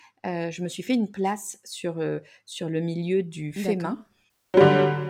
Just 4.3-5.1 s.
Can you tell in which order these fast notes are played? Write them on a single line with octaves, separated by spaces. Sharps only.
F#3 G3 D3